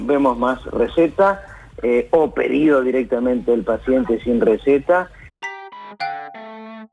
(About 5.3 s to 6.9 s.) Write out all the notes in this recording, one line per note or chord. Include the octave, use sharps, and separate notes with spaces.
G4 A#5 B6
G#3 B5
D3 F5 G5 F#6
A3